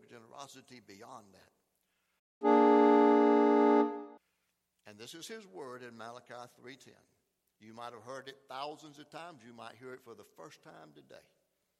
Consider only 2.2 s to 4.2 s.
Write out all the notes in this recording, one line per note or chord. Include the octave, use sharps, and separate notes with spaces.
A#3 D4 G#4